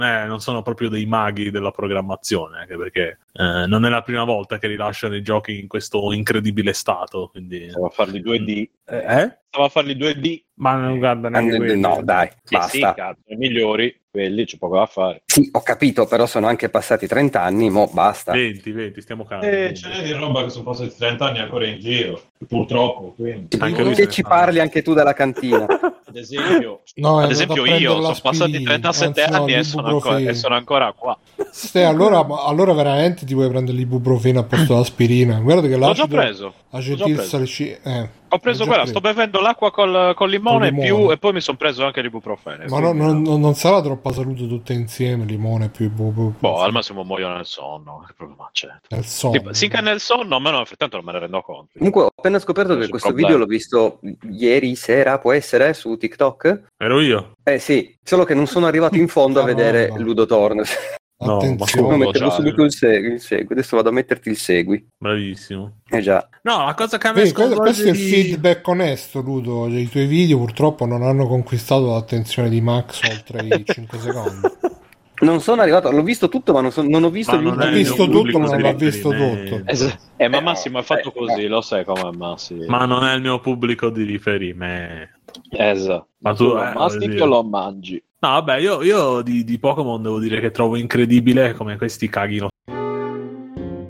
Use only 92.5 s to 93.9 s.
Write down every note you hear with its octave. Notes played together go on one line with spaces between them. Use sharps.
B2 D4 G#4
C4
F#2 C#3 F3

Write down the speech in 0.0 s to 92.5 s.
è, non sono proprio dei maghi della programmazione, anche perché eh, non è la prima volta che rilasciano i giochi in questo incredibile stato. Quindi... Stava a farli 2D. Eh? Stava a farli 2D. Ma non guarda Ah, neanche quelli. No, dai, Sì, sì, basta. cazzo, i migliori, quelli c'è poco da fare. Sì, ho capito, però sono anche passati 30 anni, mo basta. 20, 20, stiamo calmi. Eh, c'è di roba che sono passati 30 anni ancora in giro, purtroppo. Quindi. Anche lui se Che ci parli anche tu della cantina. Ad esempio, No, ad esempio io sono passati 37 anzi no, anni e sono, ancora, e sono ancora qua. Ste, allora, allora veramente ti vuoi prendere l'ibuprofeno a posto dell'aspirina? Guarda che L'ho già l'acido preso. L'ho già acetil preso. Ho preso quella, sto bevendo l'acqua col, col limone, limone. più e poi mi sono preso anche l'ibuprofene. Ma no- quindi, non, non- sarà troppa salute tutte insieme, limone più ibuprofeno. Boh, al massimo muoio nel sonno. Che problema c'è? Nel sonno. Tipo, Sì, che nel sonno, almeno nel frattempo non me ne rendo conto. Comunque ho appena scoperto che questo problema. video l'ho visto ieri sera, può essere, su TikTok? Ero io. Eh sì, solo che non sono arrivato in fondo a No, vedere no. Ludotorn. No, ma Attenzione. Come? metterlo già, subito il segui, il segui. Adesso vado a metterti il segui. Bravissimo. Eh già. No, la cosa che a me Vedi, questo, sconvolge questo è il di- feedback onesto, Ludo. I tuoi video purtroppo non hanno conquistato l'attenzione di Max oltre i 5 secondi. Non sono arrivato, l'ho visto tutto, ma non, so- non ho visto Ma non il visto mio tutto, pubblico ma non l'ha di visto riferimento. tutto. Eh, eh, ma Eh, Massimo è fatto eh, così, lo sai com'è Massimo. Ma non è il mio pubblico di riferimento. Esatto. Ma tu Tu lo eh, mastichi o lo mangi? No, vabbè, io, io di, di Pokémon devo dire che trovo incredibile come questi caghino